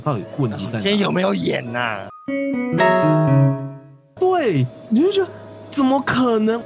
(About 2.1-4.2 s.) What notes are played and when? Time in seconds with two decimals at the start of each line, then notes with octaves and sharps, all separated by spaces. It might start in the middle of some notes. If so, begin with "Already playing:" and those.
Already playing: D#6
2.28 C#4
2.54 B3
2.72 E3
2.78 F#3 G#4 C#5 E5 A#5
3.03 D#3
3.27 C#3